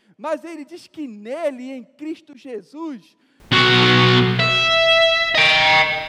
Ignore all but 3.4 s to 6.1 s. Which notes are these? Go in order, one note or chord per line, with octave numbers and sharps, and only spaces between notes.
B1 F#4
E5
D#5 G5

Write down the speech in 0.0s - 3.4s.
Mas ele diz que nele, em Cristo Jesus,